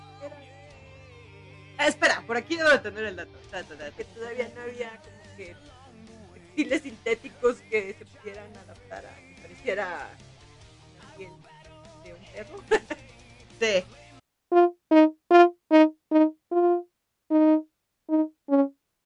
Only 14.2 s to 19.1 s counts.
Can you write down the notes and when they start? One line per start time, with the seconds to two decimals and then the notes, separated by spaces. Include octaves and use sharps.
14.52 F4
14.91 D#4
15.31 F4
15.71 D#4
16.12 D#4
16.51 F4
17.31 D#4
18.09 D#4
18.49 C#4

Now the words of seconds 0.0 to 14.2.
era Ah, espera, por aquí debo de tener el dato. Que todavía no había como que textiles sintéticos que se pudieran adaptar a que pareciera piel de un perro. Sí.